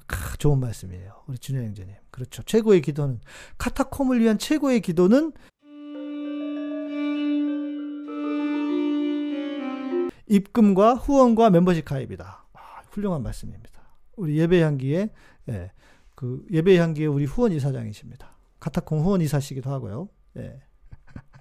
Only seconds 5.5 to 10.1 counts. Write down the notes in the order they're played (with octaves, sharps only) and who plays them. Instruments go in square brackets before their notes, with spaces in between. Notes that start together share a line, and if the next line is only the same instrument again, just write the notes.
[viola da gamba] D4
[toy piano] C5
C#5
D#5
D#5
D#5
[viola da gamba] D4 [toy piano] D5
[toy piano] D5
C#5
B4
[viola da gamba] D4 [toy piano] A#4
[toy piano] A4
D#4
E4
F4
[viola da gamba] C#4
C4
[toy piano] F4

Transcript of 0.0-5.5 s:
아, 좋은 말씀이에요. 우리 준영 형제님. 그렇죠. 최고의 기도는 카타콤을 위한 최고의 기도는